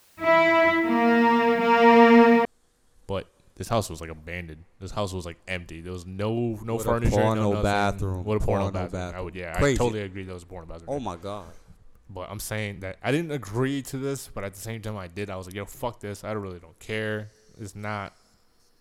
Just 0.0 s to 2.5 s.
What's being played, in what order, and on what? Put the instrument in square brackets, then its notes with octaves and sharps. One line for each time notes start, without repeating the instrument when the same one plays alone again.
[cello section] E4
A#3
A#3